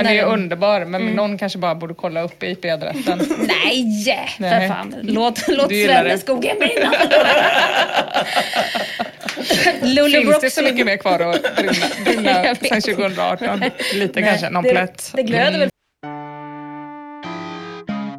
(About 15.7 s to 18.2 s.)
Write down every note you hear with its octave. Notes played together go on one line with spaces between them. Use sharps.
D3 D4 F#5
F3 E4 G#4 G5
C#3 G#3 F5 D#6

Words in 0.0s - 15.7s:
Han är ju underbar, men någon kanske bara borde kolla upp IP-adressen. Nej, för Nej. fan. Låt, låt det. Svenneskogen brinna. Lulu Finns det Brooksy. så mycket mer kvar att brinna, brinna sen 2018? Lite kanske, någon det, plätt. det glöder väl